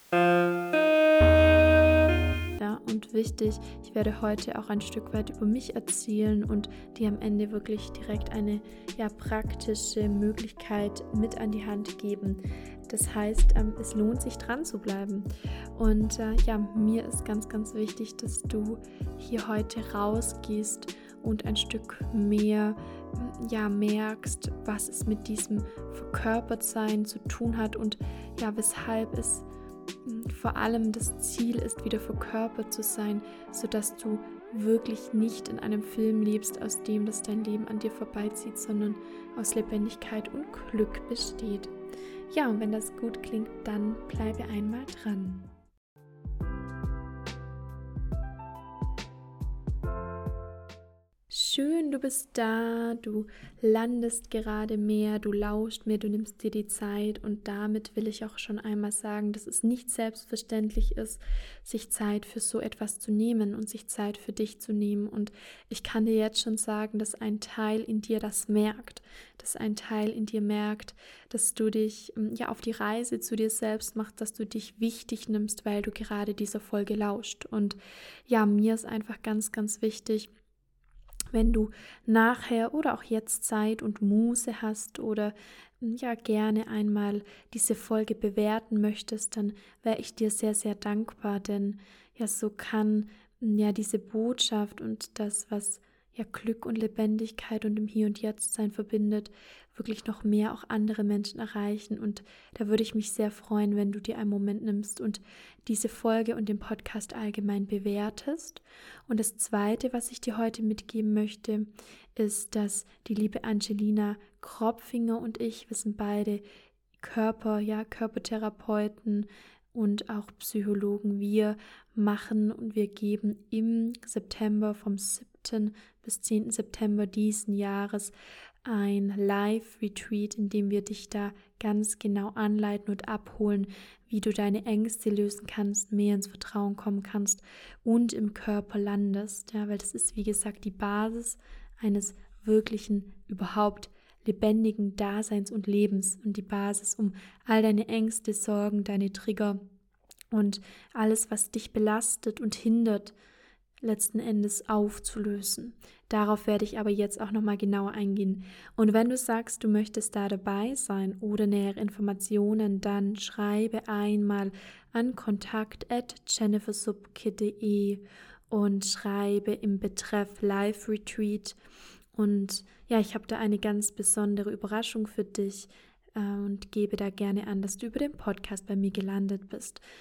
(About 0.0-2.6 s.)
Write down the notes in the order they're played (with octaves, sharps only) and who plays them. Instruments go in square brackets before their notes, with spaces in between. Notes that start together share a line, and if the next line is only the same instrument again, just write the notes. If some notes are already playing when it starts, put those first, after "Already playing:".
[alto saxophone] F3
D#4
[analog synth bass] E2
[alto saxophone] F4